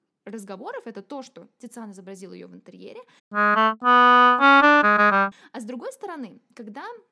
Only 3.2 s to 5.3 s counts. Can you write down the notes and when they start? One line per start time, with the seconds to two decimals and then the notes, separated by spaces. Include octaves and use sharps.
3.34 G#3
3.56 A3
3.84 B3
4.41 C#4
4.62 D4
4.83 G#3
4.98 G#3
5.11 G3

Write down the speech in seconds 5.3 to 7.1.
а с другой стороны, когда